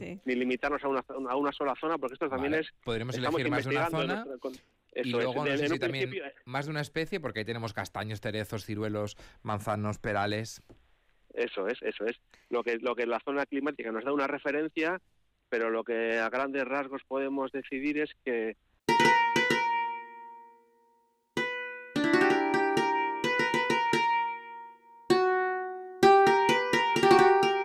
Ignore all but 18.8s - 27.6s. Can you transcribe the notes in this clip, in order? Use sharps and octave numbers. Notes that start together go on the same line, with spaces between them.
A#4
B4
A#4
B4
A#4
B4
D4
E4
F#4
G4
A#4
G4
A#4
B4
A#4
B4
A#4
A#4
F#4
G4
A#4
B4
A#4
A#4
G4
F#4
G4
A#4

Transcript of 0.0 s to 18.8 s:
ni limitarnos a una, a una sola zona, porque esto también es podremos elegir más de una zona y luego no sé si también más de una especie, porque ahí tenemos castaños, cerezos, ciruelos, manzanos, perales. Eso es, eso es. Lo que, lo que la zona climática nos da una referencia, pero lo que a grandes rasgos podemos decidir es que